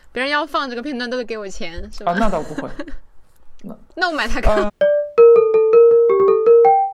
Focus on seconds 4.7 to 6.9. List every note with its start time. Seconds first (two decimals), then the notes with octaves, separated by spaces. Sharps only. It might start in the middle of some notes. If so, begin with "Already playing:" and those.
4.81 D5
5.18 A#4
5.36 A4
5.54 A4
5.73 A#4
5.91 A#4
6.10 G4
6.20 G4
6.28 A4
6.46 A#4
6.65 G5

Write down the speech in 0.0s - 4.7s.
别人要放这个片段都得给我钱，是吧？啊，那倒不会。那那我买它干嘛？